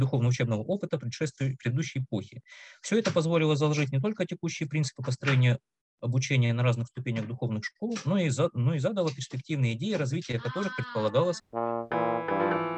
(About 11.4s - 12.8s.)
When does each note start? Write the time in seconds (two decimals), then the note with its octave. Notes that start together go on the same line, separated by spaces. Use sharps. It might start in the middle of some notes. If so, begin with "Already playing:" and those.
11.54 A#2
11.91 A#2 E3
12.28 G2 E3
12.40 F3
12.51 E3